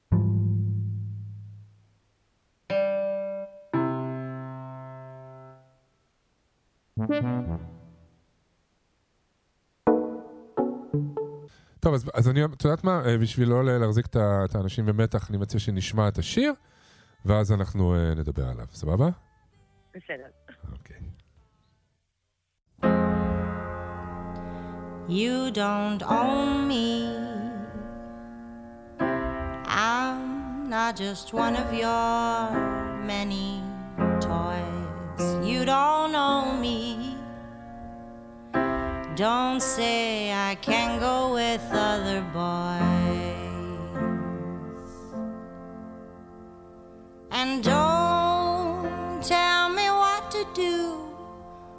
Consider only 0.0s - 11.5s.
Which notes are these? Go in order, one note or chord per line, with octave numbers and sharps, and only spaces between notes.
G#2 E3 F3 G3
G3
C3 E4
A2
D4
B2
E2
A#3 D#4 F#4 A4 B4 D#5
B3 C#4 F#4 A4
D3
A4